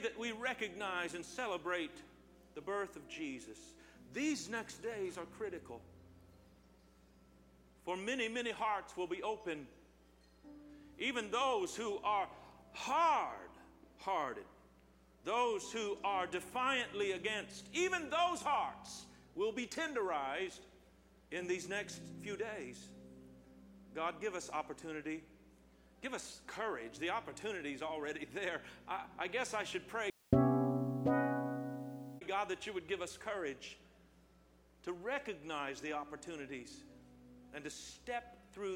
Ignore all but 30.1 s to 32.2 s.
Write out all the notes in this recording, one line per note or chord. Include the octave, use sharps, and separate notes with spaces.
C3 B3 C#4 G4 C#5 E5
C#4 B4 D#5 F#5